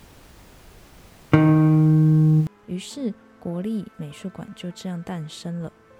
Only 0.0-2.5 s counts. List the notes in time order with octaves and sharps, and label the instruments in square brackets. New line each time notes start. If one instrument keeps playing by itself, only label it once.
[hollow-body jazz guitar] D#3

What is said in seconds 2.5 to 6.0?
于是国立美术馆就这样诞生了。